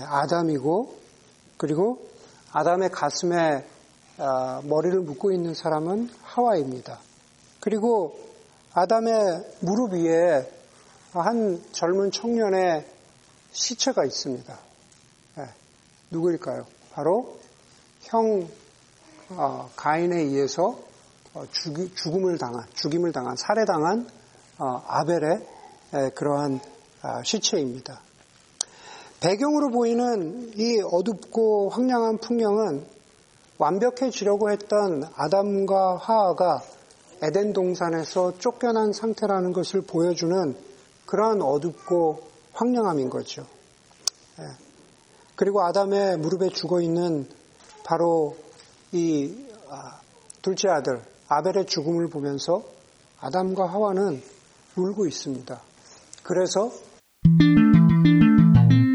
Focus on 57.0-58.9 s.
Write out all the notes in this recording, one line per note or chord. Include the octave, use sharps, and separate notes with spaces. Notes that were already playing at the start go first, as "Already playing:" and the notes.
E3
D4
A3
E3
E3
D4
A3
E3
A#2
C4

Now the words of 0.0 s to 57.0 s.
아담이고 그리고 아담의 가슴에 어, 머리를 묶고 있는 사람은 하와입니다. 그리고 아담의 무릎 위에 한 젊은 청년의 시체가 있습니다. 네, 누구일까요? 바로 형 어, 가인에 의해서 어, 죽임을 당한, 죽임을 당한, 살해당한 어, 아벨의 에, 그러한 아, 시체입니다. 배경으로 보이는 이 어둡고 황량한 풍경은 완벽해지려고 했던 아담과 하하가 에덴 동산에서 쫓겨난 상태라는 것을 보여주는 그러한 어둡고 황량함인 거죠. 예. 그리고 아담의 무릎에 죽어 있는 바로 이 아, 둘째 아들 아벨의 죽음을 보면서 아담과 하와는 울고 있습니다. 그래서